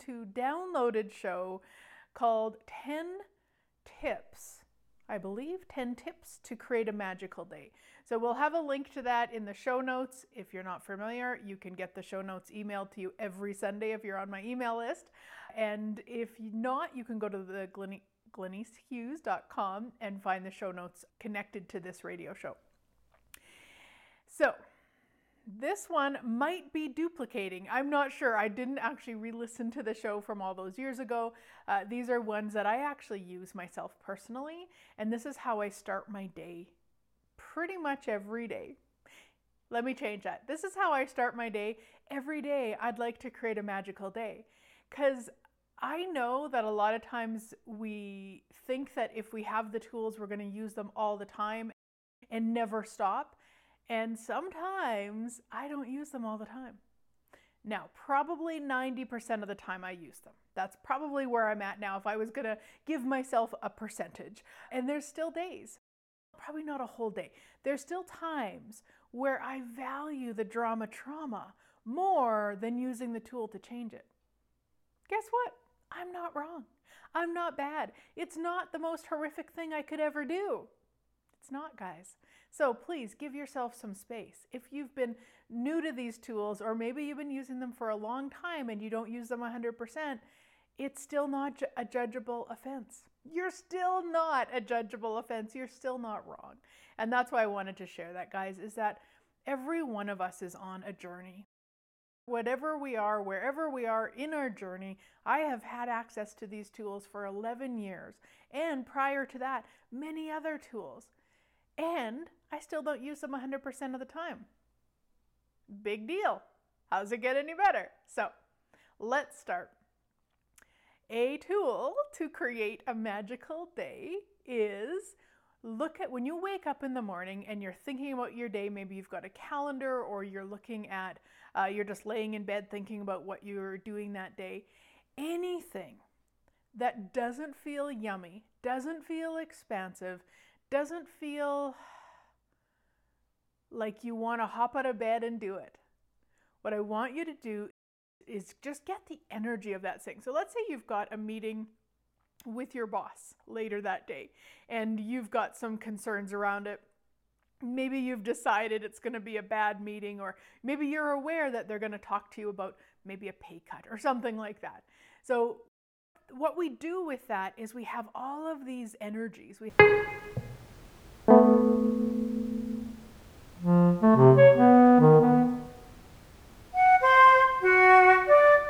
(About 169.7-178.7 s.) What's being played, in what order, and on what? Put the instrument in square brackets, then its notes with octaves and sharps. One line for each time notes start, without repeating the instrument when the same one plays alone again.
[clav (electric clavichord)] G#4
[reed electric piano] A3 B3
[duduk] F3
A3
C3
C#5
B3
D#3
B3
[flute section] F#5
C5
F#4
D5